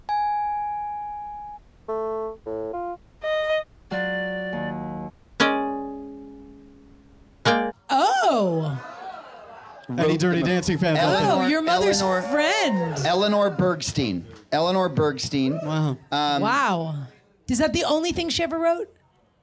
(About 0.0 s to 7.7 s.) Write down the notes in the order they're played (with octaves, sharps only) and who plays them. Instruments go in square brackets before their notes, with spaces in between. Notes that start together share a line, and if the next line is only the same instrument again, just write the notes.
[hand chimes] G#5
[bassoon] A3
A2
F4
[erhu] D#5
[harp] F#3 F4 [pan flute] D5
[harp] D#2
[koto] G#3 C#4 D5 D#5
G#3 A#3 D5 G5